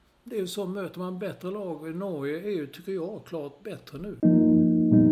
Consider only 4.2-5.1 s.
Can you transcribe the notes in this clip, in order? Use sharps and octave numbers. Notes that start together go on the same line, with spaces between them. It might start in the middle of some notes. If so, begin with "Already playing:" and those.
F3 A#3 D#4
A#2 G3 B3 D#4